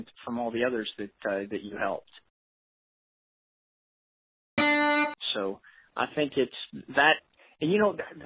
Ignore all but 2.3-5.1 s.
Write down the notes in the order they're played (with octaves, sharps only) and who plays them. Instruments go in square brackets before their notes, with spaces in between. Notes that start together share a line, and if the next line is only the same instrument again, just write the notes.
[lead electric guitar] D4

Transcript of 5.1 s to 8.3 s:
So I think it's that, and you know, the,